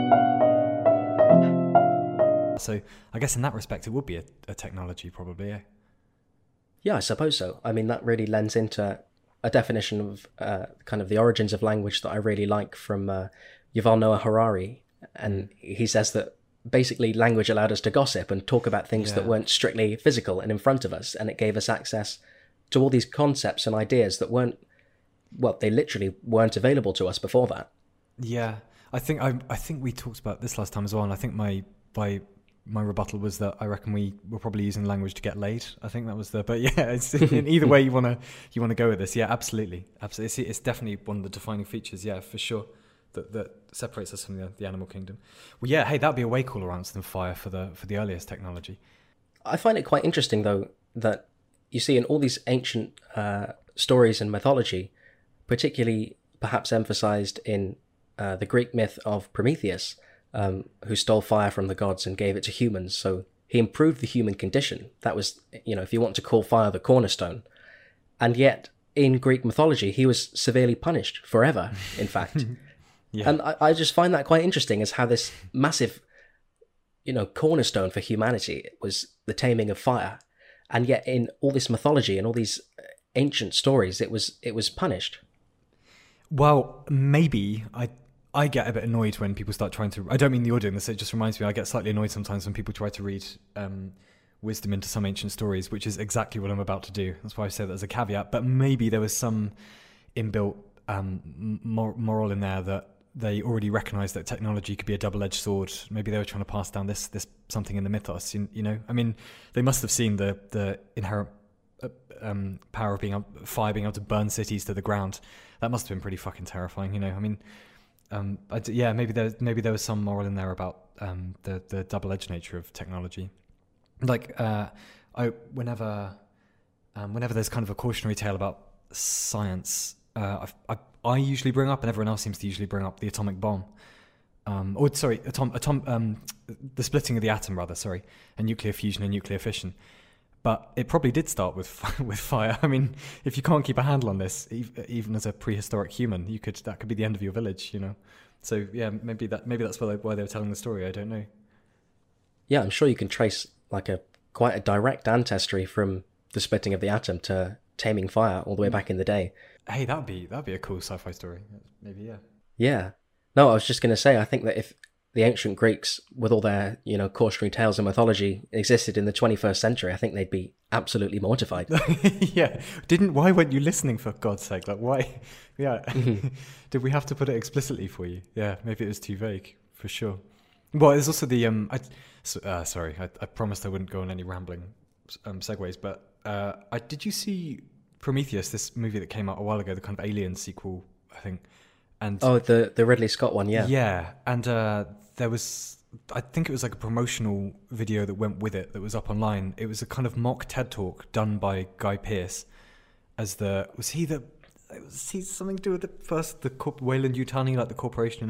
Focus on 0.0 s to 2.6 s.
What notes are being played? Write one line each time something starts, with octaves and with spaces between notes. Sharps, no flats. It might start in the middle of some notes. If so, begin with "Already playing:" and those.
Already playing: B2 F#5
F5
D#5
E5
D#5
C3 F3 E5
F5
D#5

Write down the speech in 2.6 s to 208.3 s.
So I guess in that respect, it would be a, a technology probably. Yeah. Yeah, I suppose so. I mean, that really lends into a definition of uh, kind of the origins of language that I really like from uh, Yuval Noah Harari. And he says that basically language allowed us to gossip and talk about things that weren't strictly physical and in front of us, and it gave us access to all these concepts and ideas that weren't well, they literally weren't available to us before that. Yeah, I think I I think we talked about this last time as well, and I think my by my rebuttal was that I reckon we were probably using language to get laid. I think that was the. But yeah, it's, in either way you wanna you wanna go with this. Yeah, absolutely, absolutely. It's, it's definitely one of the defining features. Yeah, for sure. That, that separates us from the, the animal kingdom. Well, yeah, hey, that'd be a way cooler answer than fire for the for the earliest technology. I find it quite interesting, though, that you see in all these ancient uh, stories and mythology, particularly perhaps emphasized in uh, the Greek myth of Prometheus, um, who stole fire from the gods and gave it to humans. So he improved the human condition. That was, you know, if you want to call fire the cornerstone. And yet, in Greek mythology, he was severely punished forever, in fact. And I, I just find that quite interesting as how this massive you know, cornerstone for humanity was the taming of fire, and yet in all this mythology and all these ancient stories, it was it was punished. Well, maybe I I get a bit annoyed when people start trying to. I don't mean the audio in this. It just reminds me. I get slightly annoyed sometimes when people try to read um, wisdom into some ancient stories, which is exactly what I'm about to do. That's why I say that as a caveat. But maybe there was some inbuilt um, mor- moral in there that they already recognized that technology could be a double-edged sword. Maybe they were trying to pass down this this something in the mythos. You, you know, I mean, they must have seen the the inherent uh, um, power of being fire being able to burn cities to the ground. That must have been pretty fucking terrifying. You know, I mean, um, I d- yeah, maybe there maybe there was some moral in there about um, the the double edged nature of technology. Like, uh, I whenever um, whenever there's kind of a cautionary tale about science, uh, I, I I usually bring up, and everyone else seems to usually bring up the atomic bomb. Um, or sorry, atom, atom, um, the splitting of the atom, rather. Sorry, and nuclear fusion and nuclear fission. But it probably did start with with fire. I mean, if you can't keep a handle on this, even as a prehistoric human, you could that could be the end of your village, you know. So yeah, maybe that maybe that's why they, why they were telling the story. I don't know. Yeah, I'm sure you can trace like a quite a direct ancestry from the splitting of the atom to taming fire all the way back in the day. Hey, that'd be that'd be a cool sci-fi story. Maybe yeah. Yeah. No, I was just going to say, I think that if the ancient Greeks, with all their, you know, cautionary tales and mythology, existed in the 21st century, I think they'd be absolutely mortified. yeah. Didn't why weren't you listening for God's sake? Like why? Yeah. Did we have to put it explicitly for you? Yeah. Maybe it was too vague for sure. Well, there's also the um. I, so, uh, sorry, I, I promised I wouldn't go on any rambling um, segues, but uh, I did you see Prometheus, this movie that came out a while ago, the kind of Alien sequel, I think, and oh, the, the Ridley Scott one, yeah. yeah, and uh, there was, I think it was like a promotional video that went with it that was up online. It was a kind of mock TED talk done by Guy Pearce as the was he the was he something to do with the first the corp- Weyland-Yutani like the corporation in